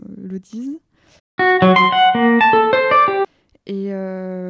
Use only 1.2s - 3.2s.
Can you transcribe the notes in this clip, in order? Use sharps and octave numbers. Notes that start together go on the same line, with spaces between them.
F#4
F#3
C6
F#5
A#3
A5
A4
C5
D5
G4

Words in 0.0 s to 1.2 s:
le disent.